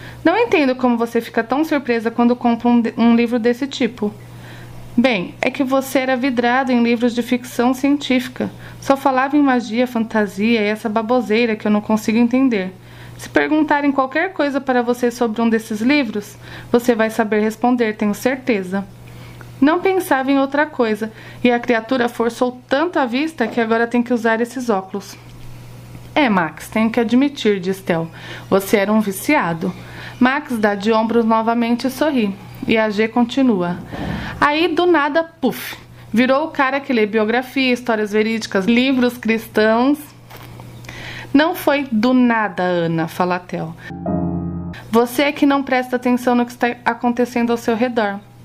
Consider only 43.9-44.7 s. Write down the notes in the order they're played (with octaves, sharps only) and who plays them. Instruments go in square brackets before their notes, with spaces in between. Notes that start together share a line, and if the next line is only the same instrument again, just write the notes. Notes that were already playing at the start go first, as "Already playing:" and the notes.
Already playing: [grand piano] F2 C#3 E3 G5
F2 C#3 E3 D#5 F5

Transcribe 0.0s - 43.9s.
Não entendo como você fica tão surpresa quando compra um, um livro desse tipo. Bem, é que você era vidrado em livros de ficção científica. Só falava em magia, fantasia e essa baboseira que eu não consigo entender. Se perguntarem qualquer coisa para você sobre um desses livros, você vai saber responder, tenho certeza. Não pensava em outra coisa, e a criatura forçou tanto a vista que agora tem que usar esses óculos. É, Max, tenho que admitir, diz Tel. Você era um viciado. Max dá de ombros novamente e sorri. E a G continua. Aí, do nada, puf! Virou o cara que lê biografia, histórias verídicas, livros cristãos não foi do nada, Ana, fala Tel.